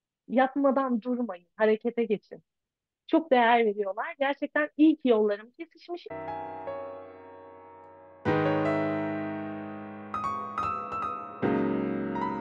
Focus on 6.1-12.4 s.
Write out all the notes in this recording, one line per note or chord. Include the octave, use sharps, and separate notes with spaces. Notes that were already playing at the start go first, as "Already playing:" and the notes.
Already playing: F#2 D#3 A#4 E5
G#5
C#5
G#2 D#3 G#3 D#4 B4
C#5
E5
D#6
C#6
D#6
E6
E6
D#6
C#2 C#3 F#3 A#3 D#4
A#5
B5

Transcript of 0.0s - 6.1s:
Yapmadan durmayın, harekete geçin. Çok değer veriyorlar. Gerçekten iyi ki yollarım kesişmiş.